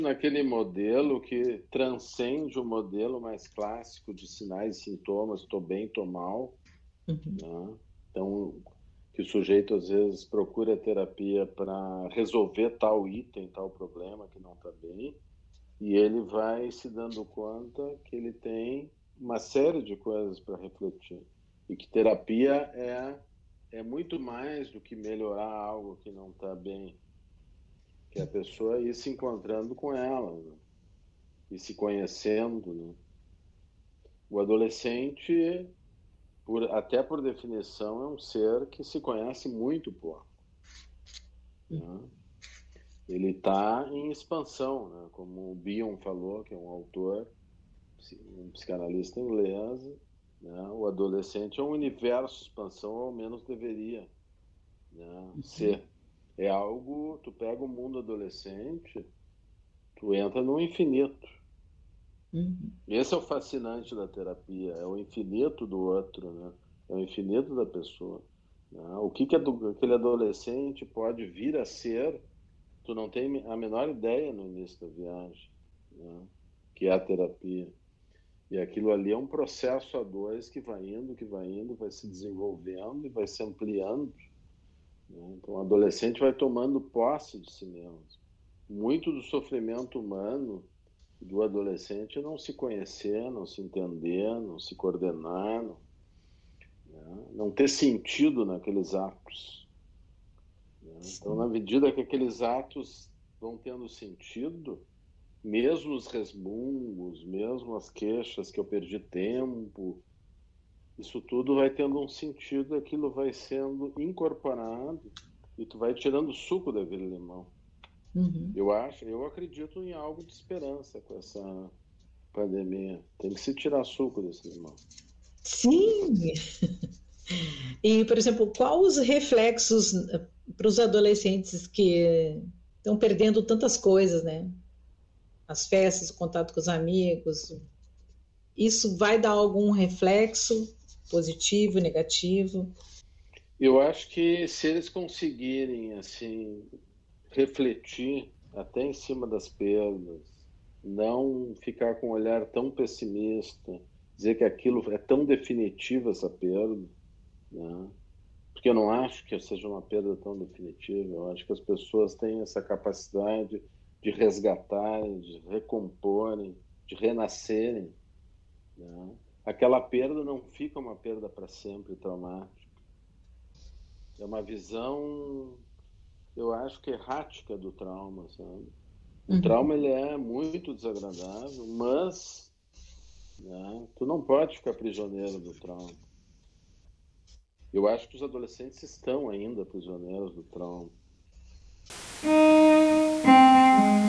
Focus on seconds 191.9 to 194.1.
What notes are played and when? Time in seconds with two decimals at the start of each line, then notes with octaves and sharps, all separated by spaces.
192.26 D#4
193.25 C4
193.74 G#3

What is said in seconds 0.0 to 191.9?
naquele modelo que transcende o modelo mais clássico de sinais e sintomas, estou bem, estou mal. Uhum. Né? Então, que o sujeito às vezes procura terapia para resolver tal item, tal problema que não está bem, e ele vai se dando conta que ele tem uma série de coisas para refletir e que terapia é é muito mais do que melhorar algo que não está bem, que a pessoa ir se encontrando com ela né? e se conhecendo. Né? O adolescente por, até por definição, é um ser que se conhece muito pouco. Né? Ele está em expansão, né? como o Bion falou, que é um autor, um psicanalista inglês. Né? O adolescente é um universo expansão, ao menos deveria né? Uhum. ser. É algo, tu pega o mundo adolescente, tu entra no infinito. Uhum. Esse é o fascinante da terapia, é o infinito do outro, né? é o infinito da pessoa. Né? O que, que aquele adolescente pode vir a ser, tu não tem a menor ideia no início da viagem, né? que é a terapia. E aquilo ali é um processo a dois que vai indo, que vai indo, vai se desenvolvendo e vai se ampliando. Né? Então, o adolescente vai tomando posse de si mesmo. Muito do sofrimento humano do adolescente não se conhecer, não se entender, não se coordenar, não, né? não ter sentido naqueles atos. Né? Então, na medida que aqueles atos vão tendo sentido, mesmo os resmungos, mesmo as queixas que eu perdi tempo, isso tudo vai tendo um sentido, aquilo vai sendo incorporado e tu vai tirando suco daquele limão. Uhum. Eu acho, eu acredito em algo de esperança com essa pandemia. Tem que se tirar suco desse limão. Sim. E, por exemplo, quais os reflexos eh, para os adolescentes que estão perdendo tantas coisas, né? As festas, o contato com os amigos. Isso vai dar algum reflexo positivo, negativo? Eu acho que se eles conseguirem, assim, refletir até em cima das perdas, não ficar com um olhar tão pessimista, dizer que aquilo é tão definitivo essa perda, né? porque eu não acho que seja uma perda tão definitiva, eu acho que as pessoas têm essa capacidade de resgatarem, de recomporem, de renascerem. Né? Aquela perda não fica uma perda para sempre traumática. É uma visão eu acho que errática do trauma, sabe? O uhum. trauma ele é muito desagradável, mas né, tu não pode ficar prisioneiro do trauma. Eu acho que os adolescentes estão ainda prisioneiros do trauma.